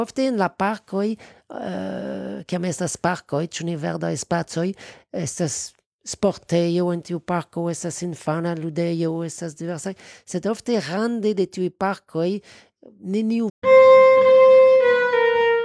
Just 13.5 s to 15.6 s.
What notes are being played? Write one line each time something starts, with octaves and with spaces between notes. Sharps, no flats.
C5
C5
B4
A#4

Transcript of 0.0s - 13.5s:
ofte en la parkoj, uh, kiam estas parkoj, ĉu ne verdaj spacoj, estas sportejo en tiu parko, estas infana ludejo, estas diversaj, sed ofte rande de tiuj parkoj nenio